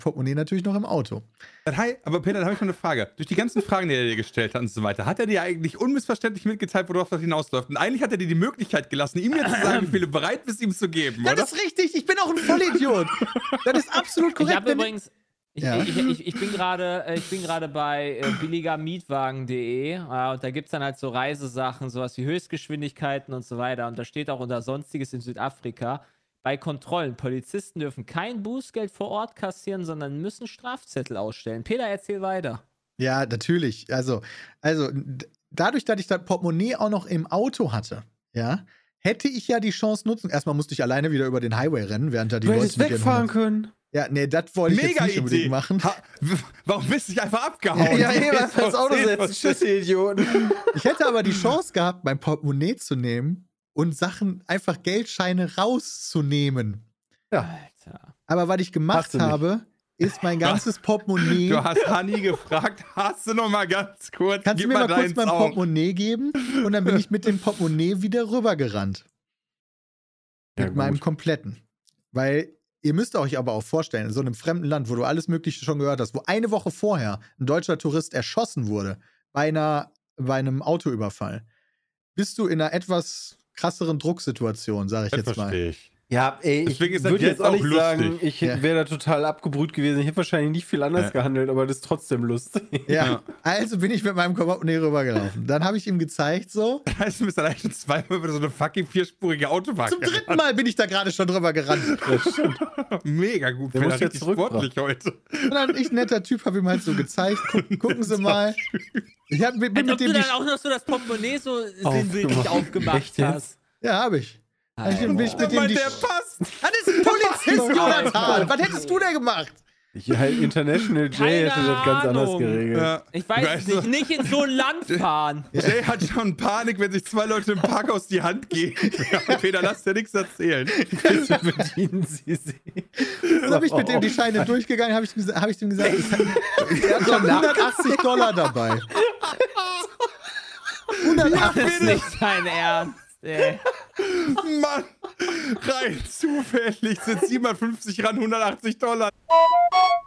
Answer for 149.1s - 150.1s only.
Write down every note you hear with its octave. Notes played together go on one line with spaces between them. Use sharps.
E5 B5
F5
F#5 C#6
F5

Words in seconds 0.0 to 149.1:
Portemonnaie natürlich noch im Auto. Hi, aber Peter, da habe ich mal eine Frage. Durch die ganzen Fragen, die er dir gestellt hat und so weiter, hat er dir eigentlich unmissverständlich mitgeteilt, worauf das hinausläuft? Und eigentlich hat er dir die Möglichkeit gelassen, ihm jetzt zu sagen, wie viel du bereit bist, ihm zu geben, oder? Das ist richtig, ich bin auch ein Vollidiot. das ist absolut Ich korrekt. habe wenn- übrigens. Ich, Ja. ich, ich, ich bin gerade äh, ich bin gerade bei äh, billigermietwagen.de äh, und da gibt es dann halt so Reisesachen, sowas wie Höchstgeschwindigkeiten und so weiter. Und da steht auch unter Sonstiges in Südafrika. Bei Kontrollen, Polizisten dürfen kein Bußgeld vor Ort kassieren, sondern müssen Strafzettel ausstellen. Peter, erzähl weiter. Ja, natürlich. Also, also dadurch, dass ich das Portemonnaie auch noch im Auto hatte, ja, hätte ich ja die Chance nutzen. Erstmal musste ich alleine wieder über den Highway rennen, während da die Du Leute hättest mit wegfahren 100 können. Ja, nee, das wollte ich Mega jetzt nicht unbedingt Idee. machen. Ha, warum bist du nicht einfach abgehauen? Ja, Jetzt einfach ins Auto setzen. Tschüss, Idioten. Ich hätte aber die Chance gehabt, mein Portemonnaie zu nehmen und Sachen, einfach Geldscheine rauszunehmen. Alter. Aber was ich gemacht habe, ist mein ganzes Portemonnaie. Du hast Hani gefragt, hast du noch mal ganz kurz, Kannst du mir mal kurz deinen mein. Portemonnaie geben? Und dann bin ich mit dem Portemonnaie wieder rübergerannt. Ja, mit meinem gut. kompletten. Weil ihr müsst euch aber auch vorstellen, in so einem fremden Land, wo du alles Mögliche schon gehört hast, wo eine Woche vorher ein deutscher Tourist erschossen wurde bei, einer, bei einem Autoüberfall, bist du in einer etwas krasseren Drucksituation, sage ich Das jetzt mal. verstehe ich. Ja, ey, ich Deswegen würde jetzt jetzt auch nicht lustig. sagen, ich Ja. wäre da total abgebrüht gewesen. Ich hätte wahrscheinlich nicht viel anders Ja. gehandelt, aber das ist trotzdem lustig. Ja. Also bin ich mit meinem Portemonnaie rübergelaufen. Dann habe ich ihm gezeigt, so. Das heißt, du bist allein schon zweimal über so eine fucking vierspurige Autobahn Zum dritten Mal bin ich da gerade schon drüber gerannt. Mega gut, Der muss zurückbrachen. sportlich heute. Und dann ich, netter Typ, habe ihm halt so gezeigt, guck, gucken Sie mal. Ich hab, bin Als mit ob du dem die, dann auch noch so das Portemonnaie so sinnbildlich Aufgemacht. jetzt? hast. Ja, habe ich. Ich bin ich mit Der dem die, der passt. Das ist ein Polizist, Jonathan. Was hättest du denn gemacht? Ich halt International J Keine hätte das ganz anders geregelt. Ja. Ich weiß es Weißt nicht, du, nicht in so ein Land fahren. Jay hat schon Panik, wenn sich zwei Leute im Parkhaus die Hand geben. Ja, Peter, lass dir nichts erzählen. Bitte bedienen Sie sie. Dann habe ich mit dem die Scheine durchgegangen, habe ich, hab ich dem gesagt, ich habe hab 180 Dollar dabei. Das ist nicht dein Ernst, ey. Mann, rein zufällig sind 750 ran 180 Dollar.